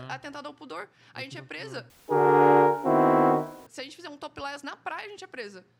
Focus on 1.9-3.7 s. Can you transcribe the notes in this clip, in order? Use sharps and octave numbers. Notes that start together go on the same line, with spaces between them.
D3 D4 F#4 G#4 A#4
D#3 B3 C4 E4 F#4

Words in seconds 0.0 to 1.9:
né? Atentado ao pudor. A gente é presa.